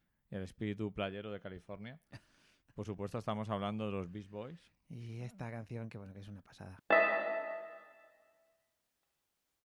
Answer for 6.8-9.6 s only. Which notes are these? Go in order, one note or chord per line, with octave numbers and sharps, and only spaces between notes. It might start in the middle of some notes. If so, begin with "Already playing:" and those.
D#5 E5 A5